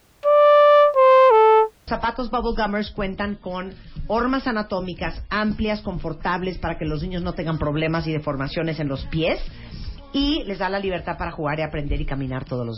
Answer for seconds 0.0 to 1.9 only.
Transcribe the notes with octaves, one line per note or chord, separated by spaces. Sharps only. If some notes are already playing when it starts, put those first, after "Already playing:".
D5
C5
A4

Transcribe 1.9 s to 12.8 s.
zapatos Bubble Gummers cuentan con hormas anatómicas amplias, confortables, para que los niños no tengan problemas y deformaciones en los pies y les da la libertad para jugar y aprender y caminar todos los